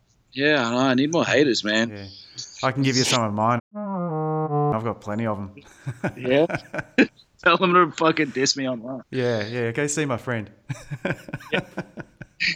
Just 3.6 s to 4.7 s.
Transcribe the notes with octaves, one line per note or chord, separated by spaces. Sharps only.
G#3
G3
F3
D#3
D3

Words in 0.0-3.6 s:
Yeah, I know. I need more haters, man. Yeah. I can give you some of mine.